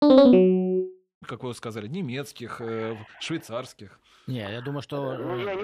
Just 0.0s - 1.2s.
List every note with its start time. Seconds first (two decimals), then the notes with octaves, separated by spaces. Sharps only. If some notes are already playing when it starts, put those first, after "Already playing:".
0.02 D4
0.10 C4
0.18 C#4
0.25 B3
0.33 F#3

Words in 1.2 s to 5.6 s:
как вы сказали, немецких, э, швейцарских. Не, я думаю, что ну, я не